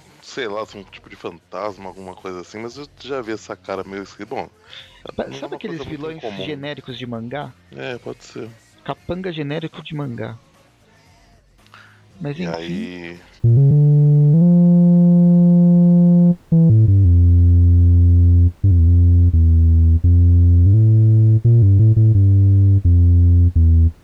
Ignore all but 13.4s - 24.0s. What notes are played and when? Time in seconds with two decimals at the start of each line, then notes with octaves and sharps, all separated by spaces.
13.44 A#2
13.57 C#3
13.71 D3
14.34 E3
14.41 F3
16.52 E3
16.70 A2
16.88 G2
17.05 F2
18.64 G2
18.71 F2
18.79 E2
18.87 F2
19.33 E2
20.04 F2
20.66 G2
20.74 A2
21.45 A#2
21.62 G2
21.79 A2
21.96 A2
22.14 G2
22.85 F2
23.56 E2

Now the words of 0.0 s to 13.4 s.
sei lá, um tipo de fantasma, alguma coisa assim, mas eu já vi essa cara meio esquisita. Bom. É Sabe uma aqueles vilões incomum. genéricos de mangá? É, pode ser. Capanga genérico de mangá. Mas E enfim, aí